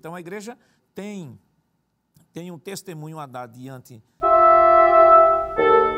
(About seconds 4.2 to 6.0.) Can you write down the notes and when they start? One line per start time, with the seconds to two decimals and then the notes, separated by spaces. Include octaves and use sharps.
4.23 F4 G4 E5
5.58 D#2 A4